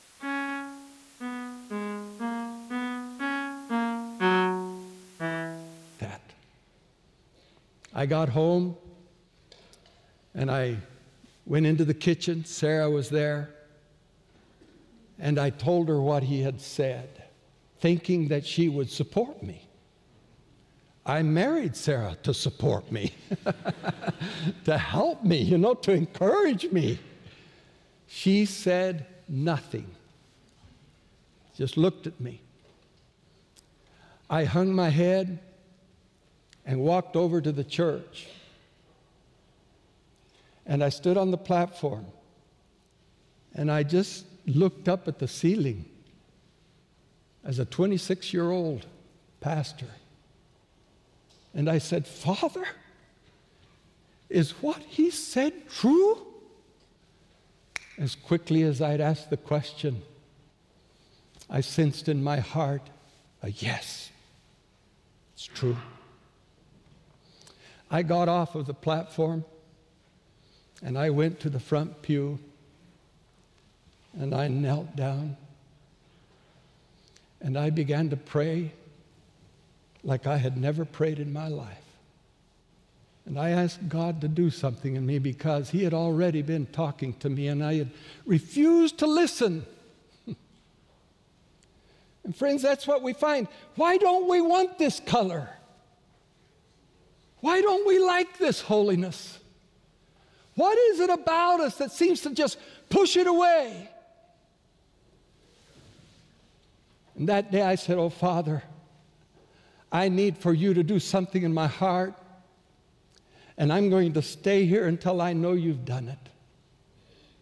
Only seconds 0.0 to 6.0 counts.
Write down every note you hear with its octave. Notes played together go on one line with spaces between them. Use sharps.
C#4
B3
G#3
A#3
B3
C#4
A#3
F#3
E3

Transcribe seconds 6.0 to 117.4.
that. I got home, and I Went into the kitchen, Sarah was there, and I told her what he had said, thinking that she would support me. I married Sarah to support me, to help me, you know, to encourage me. She said nothing, just looked at me. I hung my head and walked over to the church. And I stood on the platform and I just looked up at the ceiling as a 26 year old pastor. And I said, Father, is what he said true? As quickly as I'd asked the question, I sensed in my heart a yes, it's true. I got off of the platform and I went to the front pew and I knelt down and I began to pray like I had never prayed in my life. And I asked God to do something in me because He had already been talking to me and I had refused to listen. and friends, that's what we find. Why don't we want this color? Why don't we like this holiness? What is it about us that seems to just push it away? And that day I said, Oh, Father, I need for you to do something in my heart, and I'm going to stay here until I know you've done it.